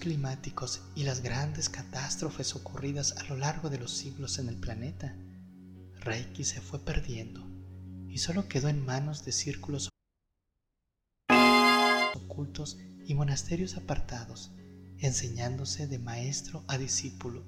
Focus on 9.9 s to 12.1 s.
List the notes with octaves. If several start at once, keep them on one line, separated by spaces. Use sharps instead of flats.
B2 G#4 F5 C6 E7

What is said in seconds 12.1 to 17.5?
ocultos y monasterios apartados, enseñándose de maestro a discípulo